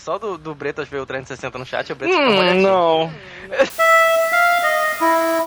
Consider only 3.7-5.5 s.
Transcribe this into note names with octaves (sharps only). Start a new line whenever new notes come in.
E5
F5
D#5
E4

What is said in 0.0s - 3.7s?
Só do, do Bretas ver o 360 no chat, o Bretas hum, fica molhadinho. Não.